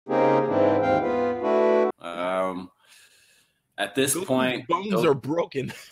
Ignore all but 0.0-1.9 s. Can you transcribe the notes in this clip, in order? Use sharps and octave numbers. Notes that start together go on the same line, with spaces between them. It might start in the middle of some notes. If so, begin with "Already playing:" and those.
C#3 A#3 C4 D#4 G4 G#4
G#2 E3 C4 D4 E4
D#2 G#2 C4 F5 G5
B3 F4 B4
A3 D4 E4 F#4 B4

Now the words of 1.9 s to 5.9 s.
Um, at this Goku's point, bones Go- are broken.